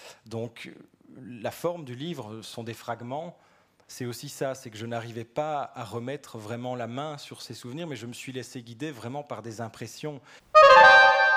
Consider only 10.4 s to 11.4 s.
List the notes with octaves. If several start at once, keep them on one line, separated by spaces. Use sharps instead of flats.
D#5
C#5
C5
A5
G5